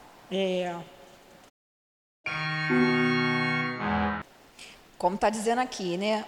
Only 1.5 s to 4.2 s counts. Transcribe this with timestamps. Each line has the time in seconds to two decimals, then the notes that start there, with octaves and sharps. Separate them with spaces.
2.26 D#3 C#6 F6 D7
2.70 B2
3.78 E2 G#2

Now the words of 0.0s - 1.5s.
É,